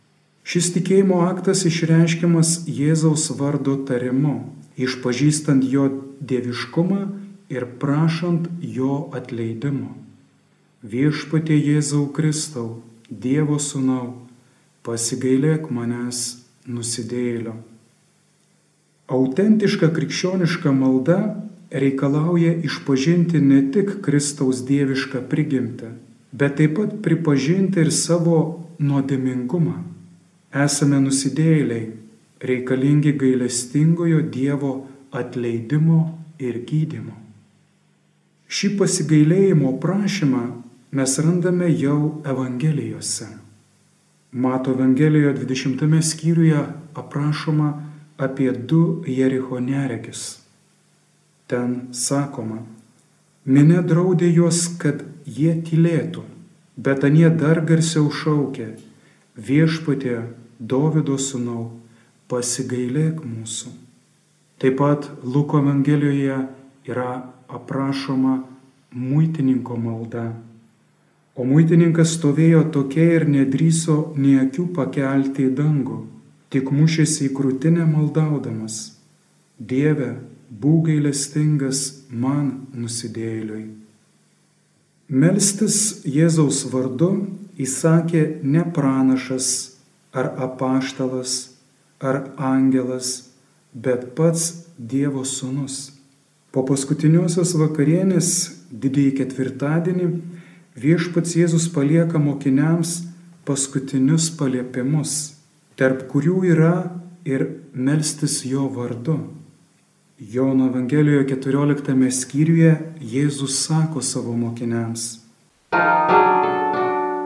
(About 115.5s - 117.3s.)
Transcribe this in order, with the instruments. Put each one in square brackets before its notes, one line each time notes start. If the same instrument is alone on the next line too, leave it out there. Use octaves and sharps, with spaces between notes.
[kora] D#3 F3 D#4 F4
F#3 C#4 D4 G#4
A4
D4 F#4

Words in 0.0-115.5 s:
Šis tikėjimo aktas išreiškiamas Jėzaus vardo tarimu, išpažįstant jo dieviškumą ir prašant jo atleidimo. Viešpatie Jėzau Kristau, Dievo sūnau, pasigailėk manęs nusidėlio. Autentiška krikščioniška malda reikalauja išpažinti ne tik Kristaus dievišką prigimtį, bet taip pat pripažinti ir savo nuodėmingumą. Esame nusidėliai, reikalingi gailestingojo Dievo atleidimo ir gydimo. Šį pasigailėjimo prašymą mes randame jau Evangelijose. Mato Evangelijoje 20 skyriuje aprašoma apie du Jericho neregis. Ten sakoma, minė draudė juos, kad jie tylėtų, bet anie dar garsiau šaukė, viešpatė Davido sūnau, pasigailėk mūsų. Taip pat Luko Evangelijoje yra aprašoma muitininko malda O muitininkas stovėjo tokia ir nedryso nei akių pakelti į dangų, tik mušėsi į krūtinę maldaudamas. Dieve, būk gailestingas man nusidėliui. Melstis Jėzaus vardu įsakė ne pranašas ar apaštalas ar angelas, bet pats Dievo sūnus. Po paskutiniosios vakarienės didįjį ketvirtadienį viešpats Jėzus palieka mokiniams paskutinius paliepimus, tarp kurių yra ir melstis jo vardu. Jono Evangelijoje 14 skyriuje Jėzus sako savo mokiniams,